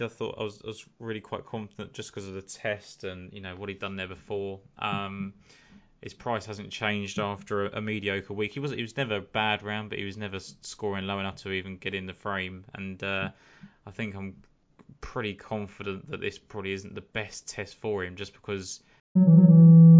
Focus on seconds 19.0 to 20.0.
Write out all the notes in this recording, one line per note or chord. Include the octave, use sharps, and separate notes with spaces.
F#3
E3
F#3
E3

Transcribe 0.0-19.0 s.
I thought I was, I was really quite confident just because of the test and you know what he'd done there before. Um, his price hasn't changed after a, a, mediocre week. He was he was never a bad round, but he was never scoring low enough to even get in the frame. And uh, I think I'm pretty confident that this probably isn't the best test for him, just because